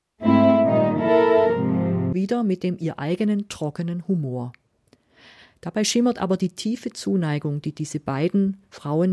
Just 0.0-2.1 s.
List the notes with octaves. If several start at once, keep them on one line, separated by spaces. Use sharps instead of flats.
G#2 A3 C4 E4
A#2 D#3 G3 D#4
E4 A4 A#4
G#2 C3 F3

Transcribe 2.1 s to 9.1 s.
wieder mit dem ihr eigenen trockenen Humor. Dabei schimmert aber die tiefe Zuneigung, die diese beiden Frauen